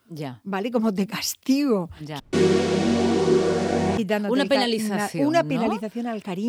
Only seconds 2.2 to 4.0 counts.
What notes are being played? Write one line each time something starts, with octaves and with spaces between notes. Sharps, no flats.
F#2 E3 G3 A#3 F#4